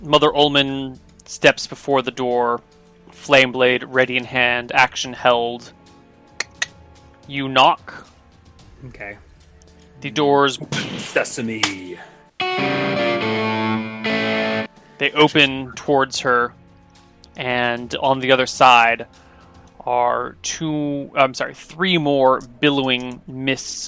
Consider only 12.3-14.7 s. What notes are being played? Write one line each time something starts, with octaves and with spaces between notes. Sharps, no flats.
F#4
C#3 G3
F4 D5
A2 A4
A3 C#4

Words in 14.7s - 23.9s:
they open towards her, and on the other side are two. I'm sorry, three more billowing mists